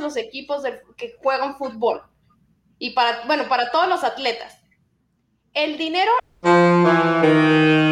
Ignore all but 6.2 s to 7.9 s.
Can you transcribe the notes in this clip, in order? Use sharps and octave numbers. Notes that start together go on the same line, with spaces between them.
F3
E3
D#3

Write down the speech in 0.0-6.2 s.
los equipos que juegan fútbol y para, bueno, para todos los atletas. El dinero